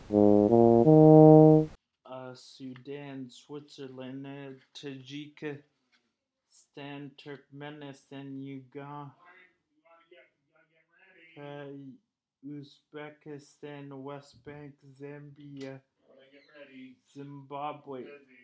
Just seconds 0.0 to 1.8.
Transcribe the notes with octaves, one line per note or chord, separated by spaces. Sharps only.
G#2
A#2
D#3